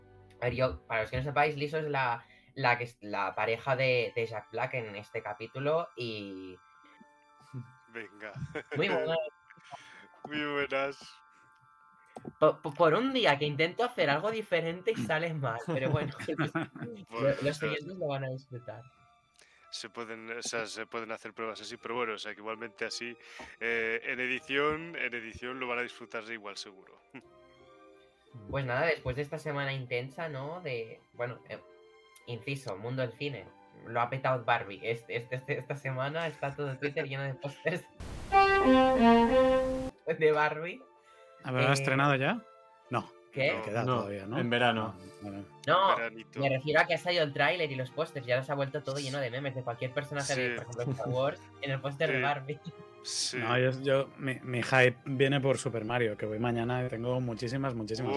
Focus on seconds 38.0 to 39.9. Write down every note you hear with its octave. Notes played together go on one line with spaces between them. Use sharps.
G4
C4
A#3
C4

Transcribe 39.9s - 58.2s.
de Barbie. ¿Habrá eh, estrenado ya? No. ¿Qué? No, todavía, ¿no? En verano. No, me refiero a que ha salido el tráiler y los pósters. Ya nos ha vuelto todo lleno de memes de cualquier personaje de, por ejemplo, Star Wars en el póster de Barbie. Sí. No, yo, mi, hype viene por Super Mario, que voy mañana y tengo muchísimas, muchísimas